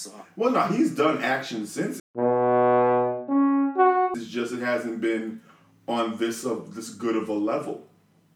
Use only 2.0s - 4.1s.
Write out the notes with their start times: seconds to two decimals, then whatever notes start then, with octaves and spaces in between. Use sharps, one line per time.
2.18 B2
3.29 C#4
3.77 F#4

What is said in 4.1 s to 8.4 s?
It's just it hasn't been on this of this good of a level.